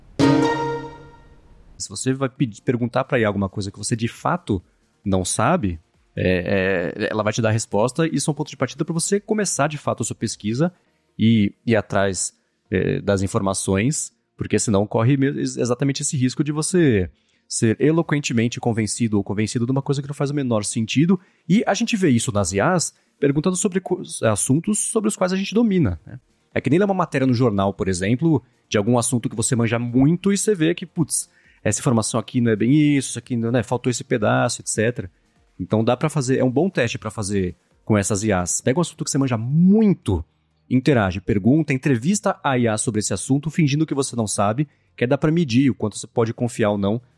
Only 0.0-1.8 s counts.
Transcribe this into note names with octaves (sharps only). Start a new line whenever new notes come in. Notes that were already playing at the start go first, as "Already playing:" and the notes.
C#3 D#4 A#4
A#4 A#5